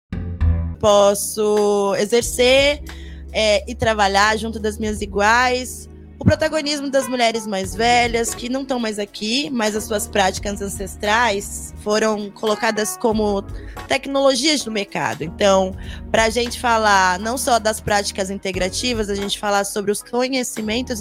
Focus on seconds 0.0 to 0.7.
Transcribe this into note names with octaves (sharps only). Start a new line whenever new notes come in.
F2
E2